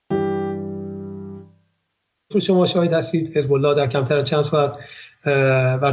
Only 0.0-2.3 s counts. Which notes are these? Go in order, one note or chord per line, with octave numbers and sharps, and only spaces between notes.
G2 E3 G3 G4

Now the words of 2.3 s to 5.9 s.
رو شما شاهد هستید. حزب الله در کمتر از چند ساعت بر